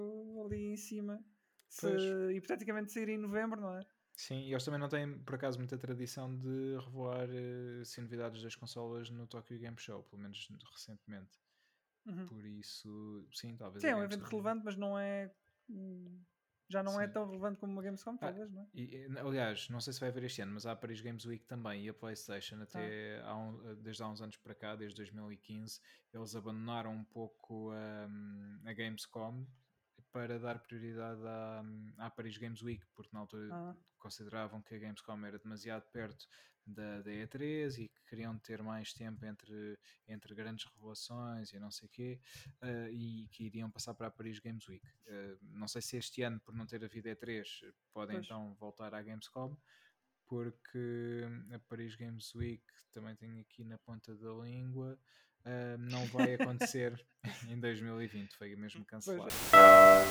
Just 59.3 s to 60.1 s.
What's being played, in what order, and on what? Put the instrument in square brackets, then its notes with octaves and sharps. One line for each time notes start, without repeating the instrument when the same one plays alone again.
[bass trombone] G2 [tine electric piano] E5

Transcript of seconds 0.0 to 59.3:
ali em cima. Se Pois. hipoteticamente sair em novembro, não é? Sim, e eles também não têm, por acaso, muita tradição de eh, assim, novidades das consolas no Tokyo Game Show, pelo menos recentemente. Uhum. Por isso, sim, talvez. Sim, é um evento relevante, mas não é. hum, Já não é Sim. tão relevante como uma Gamescom, Ah, talvez, não é? E, aliás, não sei se vai haver este ano, mas há a Paris Games Week também e a PlayStation, até há um- desde há uns anos para cá, desde 2015, eles abandonaram um pouco hum, a Gamescom para dar prioridade à, à Paris Games Week, porque na altura Ah, consideravam que a Gamescom era demasiado perto da, da E3 e que queriam ter mais tempo entre, entre grandes revelações e não sei o quê, eh, e que iriam passar para a Paris Games Week. Eh, não sei se este ano, por não ter havido E3, podem Pois. então voltar à Gamescom, porque a Paris Games Week também tenho aqui na ponta da língua. Eh, não vai acontecer em 2020, foi mesmo pois, cancelado.